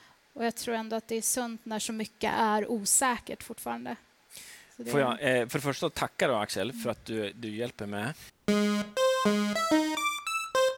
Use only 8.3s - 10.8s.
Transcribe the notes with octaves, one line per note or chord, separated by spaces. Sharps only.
G#3
C5
G#3
E5
D#4
D6
E6
C5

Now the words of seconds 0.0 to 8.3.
Och jag tror ändå att det är sunt när så mycket är osäkert fortfarande. Får jag eh, för det första tacka då, Axel för att du, du hjälper mig.